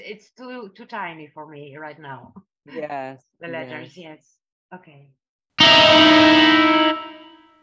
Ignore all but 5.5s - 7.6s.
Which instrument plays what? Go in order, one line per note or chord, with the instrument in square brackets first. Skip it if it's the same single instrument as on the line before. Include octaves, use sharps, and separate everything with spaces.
[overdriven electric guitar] D#4 E4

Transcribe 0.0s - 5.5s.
It's, it's, too too tiny for me right now. Yes. the letters. Yes. yes. Okay.